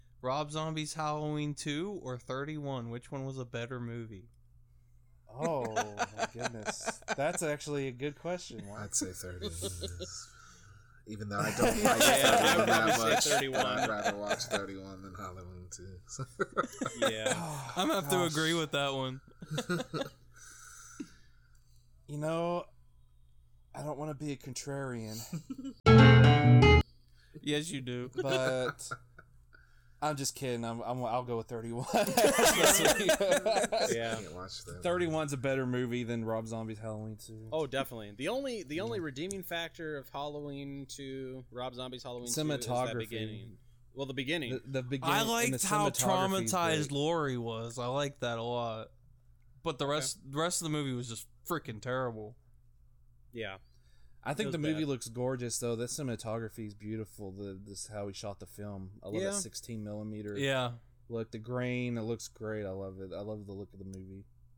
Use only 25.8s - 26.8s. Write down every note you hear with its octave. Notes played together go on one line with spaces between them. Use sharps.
E1 B2 A3 A4 G#5
A2 C4 G#4
D3
B2
E1 D#2 G#4